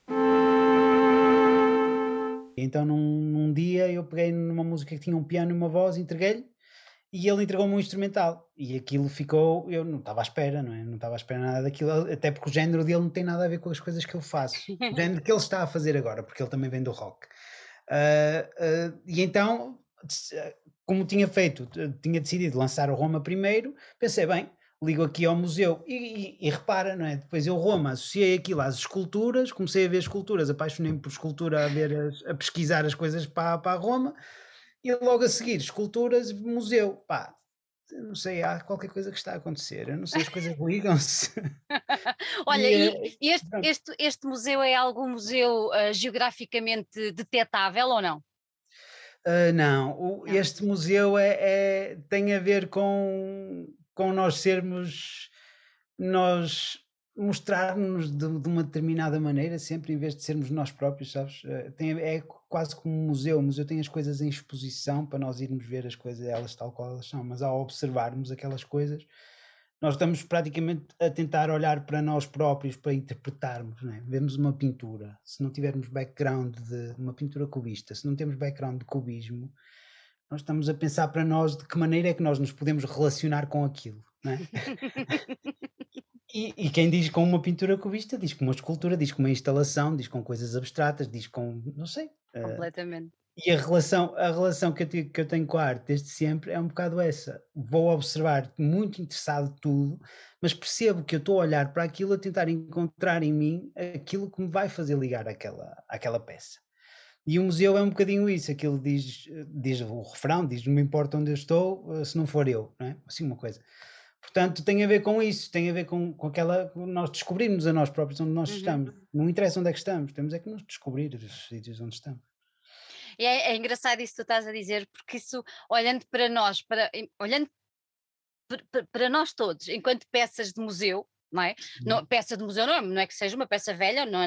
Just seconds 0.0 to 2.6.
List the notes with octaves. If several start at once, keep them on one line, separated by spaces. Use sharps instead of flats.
C4 A4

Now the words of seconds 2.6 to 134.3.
Então, num, num dia, eu peguei numa música que tinha um piano e uma voz, entreguei-lhe e ele entregou-me um instrumental. E aquilo ficou, eu não estava à espera, não é? Não estava à espera nada daquilo, até porque o género dele não tem nada a ver com as coisas que eu faço. O género que ele está a fazer agora, porque ele também vem do rock. Ah, ah, e então, ah, como tinha feito, tinha decidido lançar o Roma primeiro, pensei, bem, ligo aqui ao museu e, e- e repara, não é? Depois eu Roma, associei aquilo às esculturas, comecei a ver esculturas, apaixonei-me por escultura, a ver, as- a pesquisar as coisas para, para Roma, e logo a seguir, esculturas, museu, pá, não sei, há qualquer coisa que está a acontecer, eu não sei, as coisas ligam-se. Olha, E, e eh, este, este, este museu é algum museu ah, geograficamente detetável ou não? Ah, não, o- Não. este museu é, é- tem a ver com, com nós sermos, nós mostrarmos de, de uma determinada maneira, sempre em vez de sermos nós próprios, sabes? Eh, Tem, é quase como um museu. O museu tem as coisas em exposição para nós irmos ver as coisas, elas tal qual elas são, mas ao observarmos aquelas coisas, nós estamos praticamente a tentar olhar para nós próprios para interpretarmos, não é? Vemos uma pintura, se não tivermos background de uma pintura cubista, se não temos background de cubismo, nós estamos a pensar para nós de que maneira é que nós nos podemos relacionar com aquilo, não é? E, e quem diz com uma pintura cubista diz com uma escultura, diz com uma instalação, diz com coisas abstratas, diz com, não sei. eh, Completamente. e a relação, a relação que eu, te- que eu tenho com a arte desde sempre é um bocado essa. Vou observar muito interessado tudo, mas percebo que eu estou a olhar para aquilo a tentar encontrar em mim aquilo que me vai fazer ligar àquela, àquela peça. E o museu é um bocadinho isso, aquilo diz, diz o refrão, diz não me importa onde eu estou, eh, se não for eu, não é? Assim uma coisa. Portanto, tem a ver com isso, tem a ver com, com aquela, nós descobrirmos a nós próprios onde nós Uhum. estamos. Não interessa onde é que estamos, temos é que nos descobrir os sítios onde estamos. E é, é engraçado isso que tu estás a dizer, porque isso, olhando para nós, para, olhando para nós todos, enquanto peças de museu, não é? Não, peça de museu não é, não é que seja uma peça velha, não é